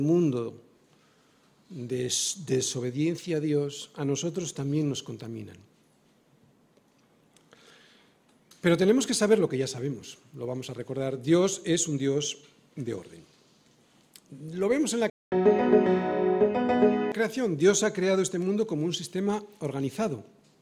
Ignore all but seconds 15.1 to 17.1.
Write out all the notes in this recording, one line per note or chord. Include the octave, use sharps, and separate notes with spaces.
F#3
G#3
B3
G#3
F#3
G#3
B3
B3
G#3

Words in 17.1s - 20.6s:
creación, Dios ha creado este mundo como un sistema organizado.